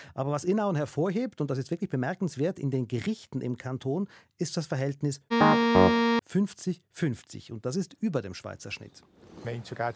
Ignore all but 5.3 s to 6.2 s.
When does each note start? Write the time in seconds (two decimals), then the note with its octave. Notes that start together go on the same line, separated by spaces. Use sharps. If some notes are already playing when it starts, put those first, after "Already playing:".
Already playing: A#3
5.41 D#3 G#3
5.75 F#2